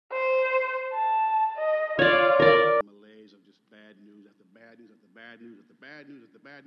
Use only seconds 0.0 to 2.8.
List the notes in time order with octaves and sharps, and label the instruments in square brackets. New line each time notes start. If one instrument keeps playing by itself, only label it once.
[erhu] C5
A5
D#5
[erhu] F4 [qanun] C#5 D5
[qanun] A#4 D5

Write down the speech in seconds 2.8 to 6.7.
malaise of just bad news after bad news after bad news after bad news after bad